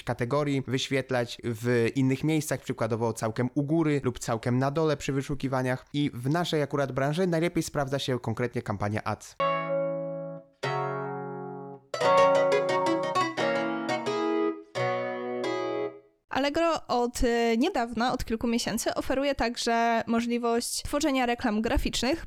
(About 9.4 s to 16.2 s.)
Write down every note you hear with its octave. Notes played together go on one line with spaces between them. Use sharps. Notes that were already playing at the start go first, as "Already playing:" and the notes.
Already playing: E3 C#4 C#5 E5
C#3 F#3 E5
E5
D#3 F#3 C#4 B4 D#5
A#4 C#5
B4 D#5
G#4 B4
D#4 F#4
E4
D#4
F#4
E4
E3 A#3 C#4 D#4 F#4
E4
D#4 F#4
E4 G#4
B2 F#3 B3
E4 G#4